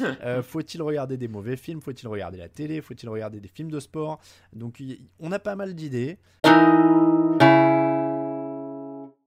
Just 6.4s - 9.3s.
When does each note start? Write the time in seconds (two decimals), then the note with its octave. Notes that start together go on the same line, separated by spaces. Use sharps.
6.44 E3 C4 D#4 E4 A#4 D#5
7.40 C#3 E4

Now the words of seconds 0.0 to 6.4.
Euh, Faut-il regarder des mauvais films? Faut-il regarder la télé? Faut-il regarder des films de sport? Donc y- on a pas mal d'idées.